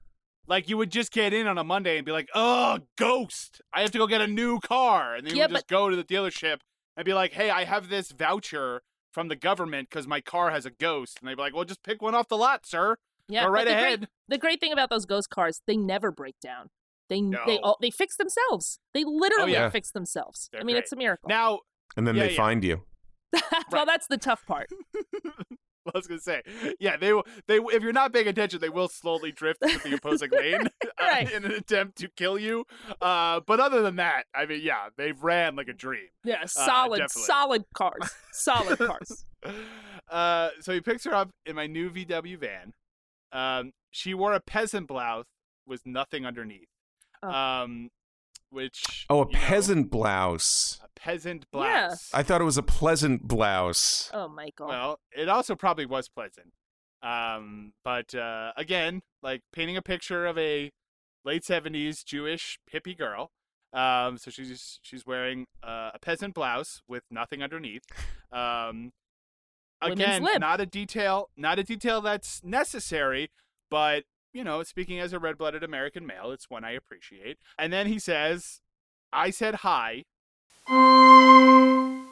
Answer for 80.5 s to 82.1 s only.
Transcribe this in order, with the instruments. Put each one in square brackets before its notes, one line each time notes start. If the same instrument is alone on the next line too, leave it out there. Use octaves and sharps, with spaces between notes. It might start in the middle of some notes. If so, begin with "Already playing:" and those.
[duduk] C4 [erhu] C6